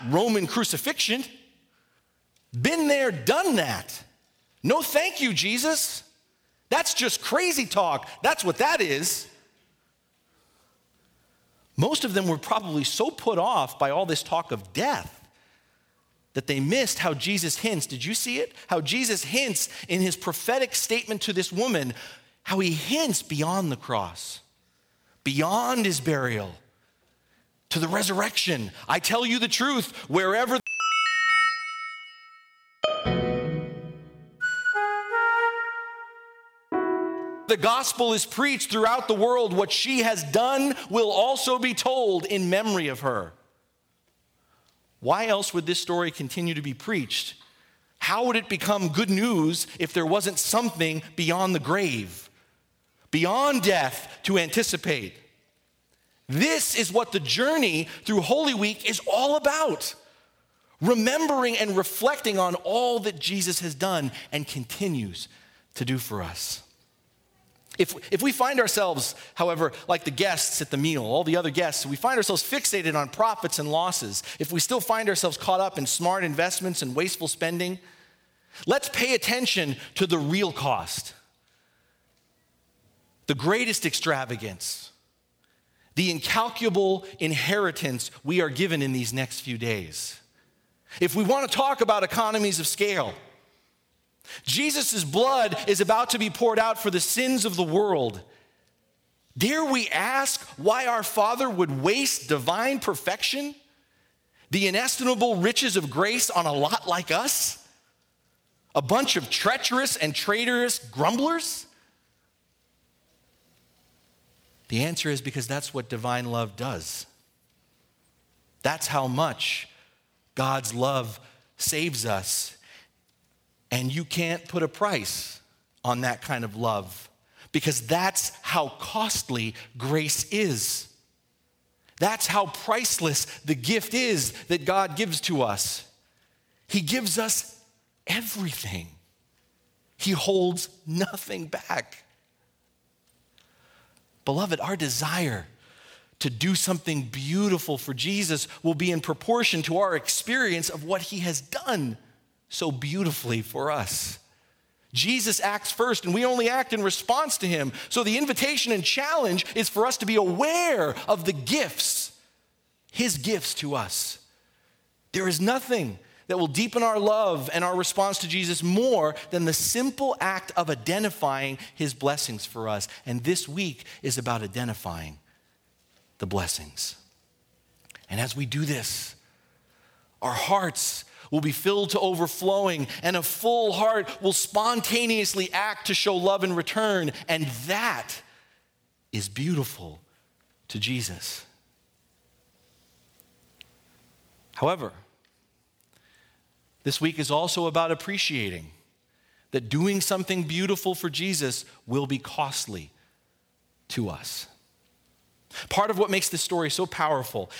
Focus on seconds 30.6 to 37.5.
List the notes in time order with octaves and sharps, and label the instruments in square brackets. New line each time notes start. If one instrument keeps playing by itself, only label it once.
[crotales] E7
E6
C#7
A#6
C#7
[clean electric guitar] D#5
[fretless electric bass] C#2 C3 F3 [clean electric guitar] A3 B3 F#4
[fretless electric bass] D#3
[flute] F#6
G#4
A#4
[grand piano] E4 F#4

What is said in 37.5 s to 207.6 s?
the gospel is preached throughout the world, what she has done will also be told in memory of her. Why else would this story continue to be preached? How would it become good news if there wasn't something beyond the grave? beyond death to anticipate. This is what the journey through Holy Week is all about. Remembering and reflecting on all that Jesus has done and continues to do for us. If, if we find ourselves, however, like the guests at the meal, all the other guests, we find ourselves fixated on profits and losses, if we still find ourselves caught up in smart investments and wasteful spending, let's pay attention to the real cost the greatest extravagance, the incalculable inheritance we are given in these next few days. If we want to talk about economies of scale, Jesus' blood is about to be poured out for the sins of the world. Dare we ask why our Father would waste divine perfection, the inestimable riches of grace on a lot like us? A bunch of treacherous and traitorous grumblers? The answer is because that's what divine love does. That's how much God's love saves us. And you can't put a price on that kind of love because that's how costly grace is. That's how priceless the gift is that God gives to us. He gives us everything, He holds nothing back. Beloved, our desire to do something beautiful for Jesus will be in proportion to our experience of what He has done so beautifully for us. Jesus acts first, and we only act in response to him. So the invitation and challenge is for us to be aware of the gifts, his gifts to us. There is nothing that will deepen our love and our response to Jesus more than the simple act of identifying his blessings for us. And this week is about identifying the blessings. And as we do this, our hearts will be filled to overflowing, and a full heart will spontaneously act to show love in return. And that is beautiful to Jesus. However, this week is also about appreciating that doing something beautiful for Jesus will be costly to us. Part of what makes this story so powerful